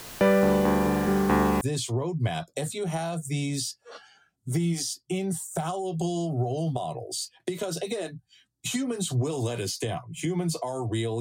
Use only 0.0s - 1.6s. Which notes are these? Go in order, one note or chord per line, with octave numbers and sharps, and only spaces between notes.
G3 B4 D5
D2
D2
D3
G3
D2